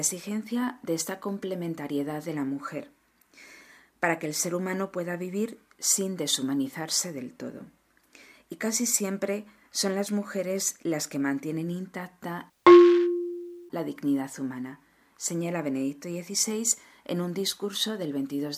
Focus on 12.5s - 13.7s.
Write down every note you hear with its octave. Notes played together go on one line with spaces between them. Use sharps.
F4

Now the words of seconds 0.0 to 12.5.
exigencia de esta complementariedad de la mujer, para que el ser humano pueda vivir sin deshumanizarse del todo. Y casi siempre son las mujeres las que mantienen intacta